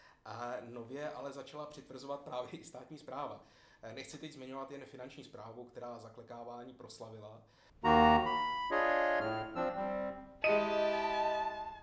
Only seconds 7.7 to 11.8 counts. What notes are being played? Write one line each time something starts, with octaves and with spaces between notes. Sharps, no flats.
D#2 D#3 A#3 F#4 A#5
B5
D4 F4 G#4 C#5 D#5
A2 F6
F3 C4 D4 E6
G3 C4
G#3 E4 G4 D#5 A5 D#7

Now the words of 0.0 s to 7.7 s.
A nově ale začala přitvrzovat právě i státní zpráva. Nechci teď zmiňovat jen finanční zprávu, která zaklekávání proslavila,